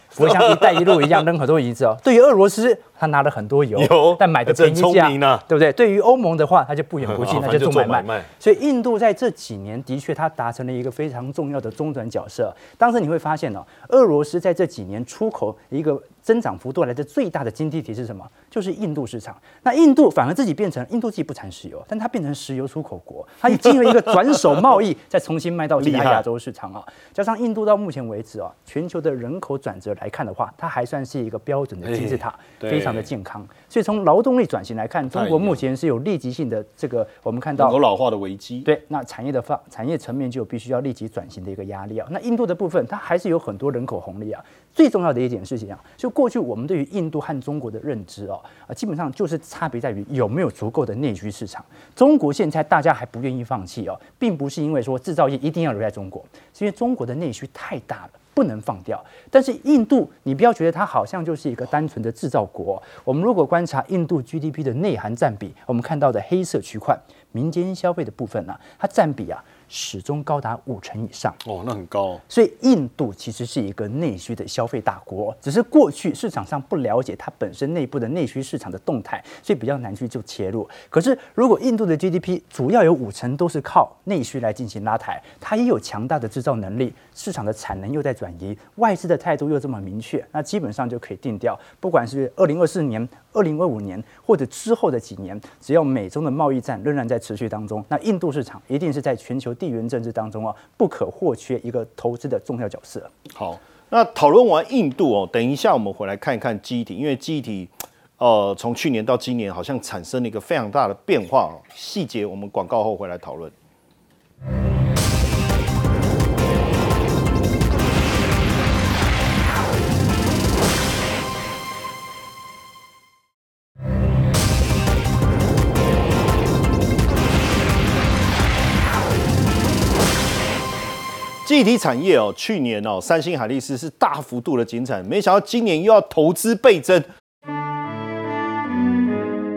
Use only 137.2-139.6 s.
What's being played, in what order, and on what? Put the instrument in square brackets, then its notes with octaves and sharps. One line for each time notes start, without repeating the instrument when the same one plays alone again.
[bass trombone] D3 [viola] D4
[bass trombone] A2 [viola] E4
[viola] D4
[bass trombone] F#2 [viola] B3
[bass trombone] G#2 [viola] G#3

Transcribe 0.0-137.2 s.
不会像“一带一路”一样 扔很多银子哦。对于俄罗斯，他拿了很多油，有但买的便宜价，啊对不对？对于欧盟的话，他就不远不近， 啊那就做买卖。买卖所以印度在这几年的确，他达成了一个非常重要的中转角色。当时你会发现哦，俄罗斯在这几年出口一个增长幅度来的最大的经济体是什么？就是印度市场。那印度反而自己变成印度自己不产石油，但它变成石油出口国，它经历一个转手贸易，再重新卖到其他亚洲市场啊。加上印度到目前为止啊，全球的人口转折来看的话，它还算是一个标准的金字塔，对非常的健康。所以从劳动力转型来看，中国目前是有立即性的这个，我们看到人口老化的危机。对，那产业的发产业层面就有必须要立即转型的一个压力啊。那印度的部分，它还是有很多人口红利啊。最重要的一点事情啊，就过去我们对于印度和中国的认知哦，啊，基本上就是差别在于有没有足够的内需市场。中国现在大家还不愿意放弃哦，并不是因为说制造业一定要留在中国，是因为中国的内需太大了。不能放掉，但是印度，你不要觉得它好像就是一个单纯的制造国。我们如果观察印度 GDP 的内涵占比，我们看到的黑色区块，民间消费的部分呢、它占比啊始终高达五成以上。哦，那很高、哦。所以印度其实是一个内需的消费大国，只是过去市场上不了解它本身内部的内需市场的动态，所以比较难去做切入。可是如果印度的 GDP 主要有五成都是靠内需来进行拉抬，它也有强大的制造能力，市场的产能又在转移，外资的态度又这么明确，那基本上就可以定调，不管是二零二四年、二零二五年或者之后的几年，只要美中的贸易战仍然在持续当中，那印度市场一定是在全球地缘政治当中啊不可或缺一个投资的重要角色。好，那讨论完印度哦，等一下我们回来看一看记忆体，因为记忆体，呃，从去年到今年好像产生了一个非常大的变化哦。细节我们广告后回来讨论。记忆体产业哦，去年哦，三星、海力士是大幅度的减产，没想到今年又要投资倍增。